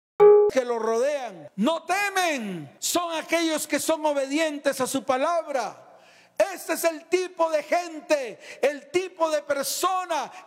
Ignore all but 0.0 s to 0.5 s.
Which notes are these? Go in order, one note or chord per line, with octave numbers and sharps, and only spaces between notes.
G4 G#4 A#4 C#5 G#5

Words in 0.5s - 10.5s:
que lo rodean. No temen, son aquellos que son obedientes a su palabra este es el tipo de gente, el tipo de persona.